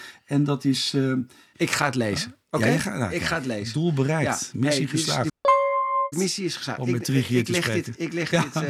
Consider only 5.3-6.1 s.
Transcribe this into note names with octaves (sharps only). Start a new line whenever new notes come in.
C#5 C6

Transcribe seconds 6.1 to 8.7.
De missie is geslaagd. Om Ik, met ik, te leg dit, ik leg Ja, dit